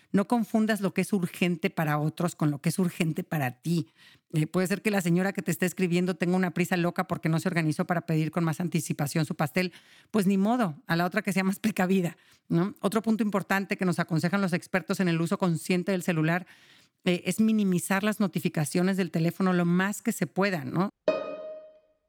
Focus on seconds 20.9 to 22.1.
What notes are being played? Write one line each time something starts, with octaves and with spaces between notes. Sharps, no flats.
D#5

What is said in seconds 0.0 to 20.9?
No confundas lo que es urgente para otros con lo que es urgente para ti. Eh, puede ser que la señora que te esté escribiendo tenga una prisa loca porque no se organizó para pedir con más anticipación su pastel. Pues ni modo, a la otra que sea más precavida. ¿no? Otro punto importante que nos aconsejan los expertos en el uso consciente del celular eh, es minimizar las notificaciones del teléfono lo más que se pueda, ¿no?